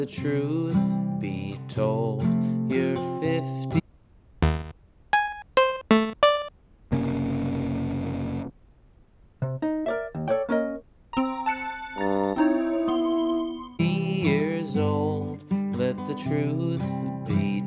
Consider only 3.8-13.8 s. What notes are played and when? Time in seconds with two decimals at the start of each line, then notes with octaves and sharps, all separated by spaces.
4.43 D#2
5.13 G#5
5.57 C5
5.91 A3
6.23 D5
6.92 F#1 C3 A#3 C#4
9.42 C3
9.62 D#4
9.86 A#4 D5 E5
10.15 D#2
10.28 A4 B4 C#5 D5 G5
10.49 A#3 C#4 A#4 D#5
11.13 C4 A#5
11.46 A5 F#6 C#7
11.98 G2 A#5 A6
12.36 C4 D#4 E4 C#5
12.88 B3 C6 G7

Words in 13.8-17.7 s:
years old. Let the truth be